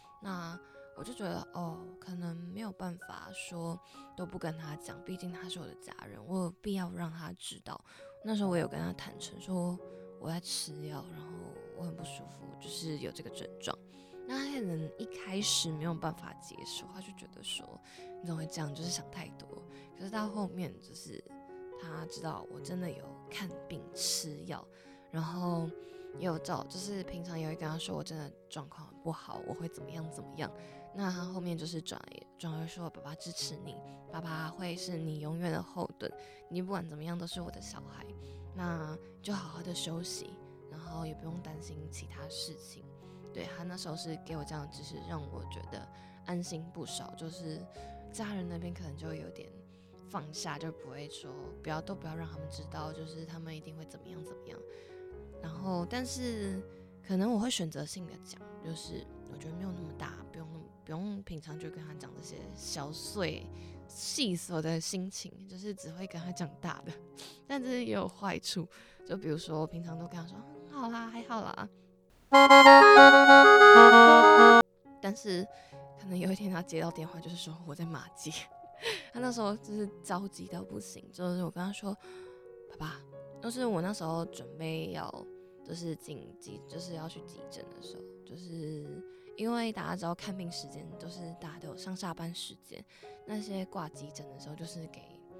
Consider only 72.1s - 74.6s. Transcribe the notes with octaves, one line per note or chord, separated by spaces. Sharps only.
C#4 C6
C#4 C6
C#4 A#5
G#4 G#5
C#4 F#5
C#4
C#4
G#4
G#4
A#3
A#3
D#4
G#4
A#3